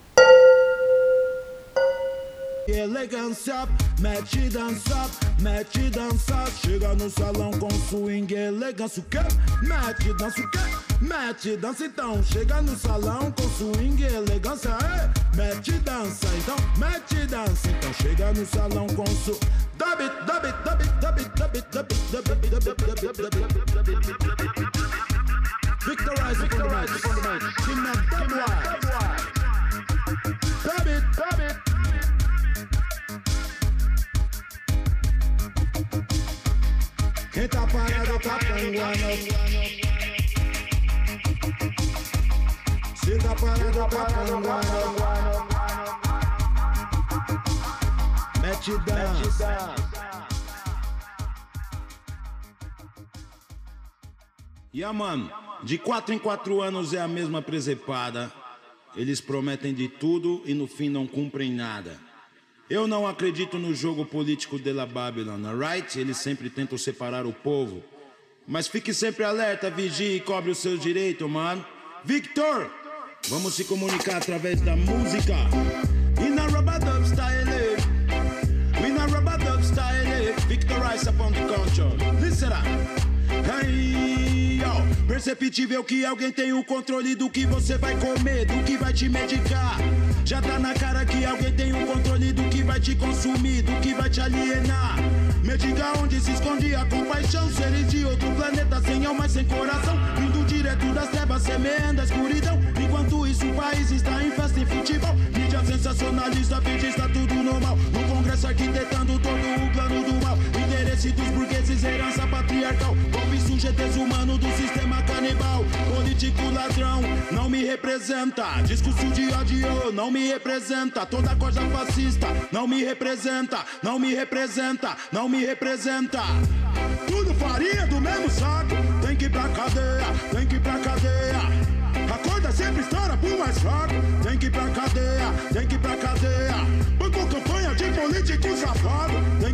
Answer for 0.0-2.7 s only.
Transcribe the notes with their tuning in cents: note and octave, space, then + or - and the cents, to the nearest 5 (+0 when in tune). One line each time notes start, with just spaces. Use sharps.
C5 -30
C5 +40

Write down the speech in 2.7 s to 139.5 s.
e elegância. Mete dança, mete dança, chega no salão com swing e elegância. O quê? Mete dança, o quê? Mete dança então, chega no salão com swing e elegância. É, mete dança então, mete dança então, chega no salão com su. Dub it, dub it, dub it, dub it, dub it, dub it, dub it, dub it, dub it, dub it. Victorize Victorize, Victorize. the night. King Man, King Man. Grab it, grab it. Get up out of the top and one up. Sit up out of the top and one up. Match it down. A mano, de 4 em 4 anos é a mesma presepada. Eles prometem de tudo e no fim não cumprem nada. Eu não acredito no jogo político de la Babylon, right? Eles sempre tentam separar o povo. Mas fique sempre alerta, vigie e cobre os seus direitos, mano. Victor, vamos se comunicar através da música. In a rubber dub style, in a rubber style, Victor Rice upon the control. Listen up. Hey, yo. Perceptível que alguém tem o controle do que você vai comer, do que vai te medicar. Já tá na cara que alguém tem o controle do que vai te consumir, do que vai te alienar. Me diga onde se esconde a compaixão. Seres de outro planeta, sem alma sem coração. Vindo direto das trevas, semeando a escuridão. Enquanto isso, o país está em festa e não me representa. Toda coisa fascista, não me representa. Não me representa, não me representa. Tudo farinha do mesmo saco. Tem que ir pra cadeia, tem que ir pra cadeia. A corda sempre estoura pro mais fraco. Tem que ir pra cadeia, tem que ir pra cadeia. Banco campanha de político safado. Tem